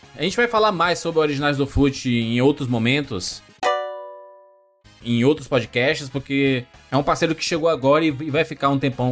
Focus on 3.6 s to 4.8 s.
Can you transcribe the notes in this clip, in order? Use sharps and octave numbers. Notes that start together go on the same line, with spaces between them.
F#4 B4 D5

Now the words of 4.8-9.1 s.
em outros podcasts, porque é um parceiro que chegou agora e vai ficar um tempão